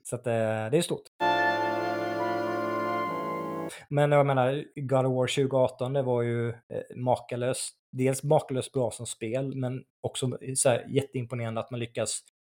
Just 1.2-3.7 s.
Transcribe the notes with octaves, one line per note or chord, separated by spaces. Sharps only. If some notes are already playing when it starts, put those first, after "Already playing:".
Already playing: A2 F3 A3 D4 F4 A5
B5
C6
G2 E3 A3 C#4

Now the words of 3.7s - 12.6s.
Men jag menar, God of War 2018, det var ju eh, makalöst. Dels makalöst bra som spel, men också så här, jätteimponerande att man lyckas